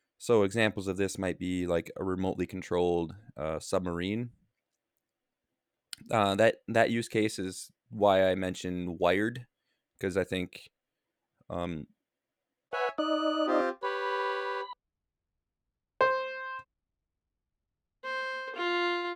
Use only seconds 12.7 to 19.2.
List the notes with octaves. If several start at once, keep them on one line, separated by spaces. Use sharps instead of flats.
B4 C#5 E5 F#5 G#5
D#4 D5 D#5 F#6
C4 F4 G4
G4 B4 C#5 B5
C5
C5
F4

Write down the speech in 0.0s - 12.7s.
So examples of this might be like a remotely controlled uh, submarine. Uh, that that use case is why I mentioned wired because I think um,